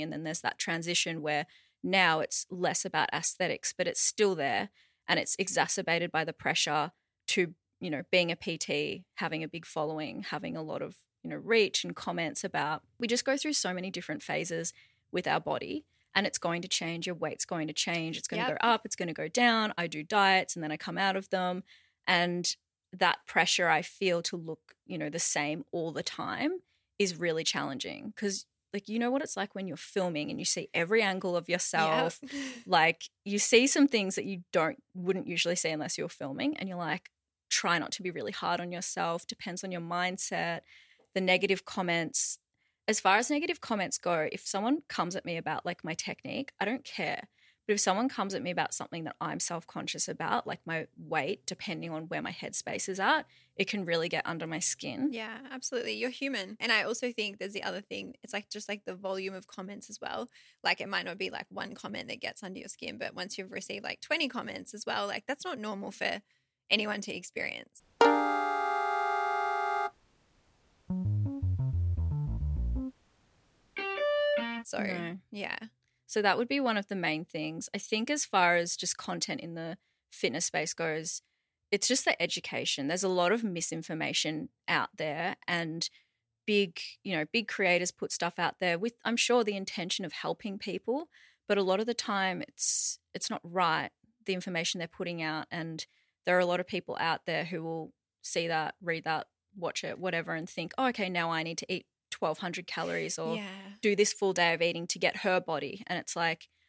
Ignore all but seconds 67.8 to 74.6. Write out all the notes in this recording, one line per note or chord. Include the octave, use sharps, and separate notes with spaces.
D4 G4 G#4 A#4 F5
F#3
G#2
C#4
F#2
C3
F2
E2
D3
A1
D2
A#1
C4
G4
D5
A#3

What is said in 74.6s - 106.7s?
So, No. yeah. So that would be one of the main things. I think as far as just content in the fitness space goes, it's just the education. There's a lot of misinformation out there and big, you know, big creators put stuff out there with I'm sure the intention of helping people, but a lot of the time it's it's not right the information they're putting out and there are a lot of people out there who will see that, read that, watch it, whatever and think, "Oh, okay, now I need to eat 1200 calories or yeah. do this full day of eating to get her body and it's like